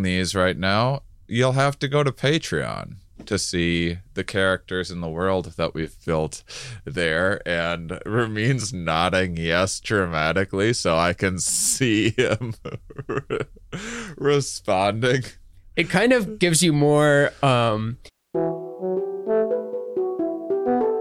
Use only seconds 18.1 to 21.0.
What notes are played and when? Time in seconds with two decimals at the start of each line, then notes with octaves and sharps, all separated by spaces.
18.34 E3 F#4
18.81 F#3
18.97 G4
19.27 A3 G4
19.51 B4
19.73 B4
19.97 F#4
20.19 E4
20.50 G4
20.66 B3
20.81 A4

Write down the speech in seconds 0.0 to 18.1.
these right now, you'll have to go to Patreon to see the characters in the world that we've built there. And Ramin's nodding yes dramatically, so I can see him responding. it kind of gives you more um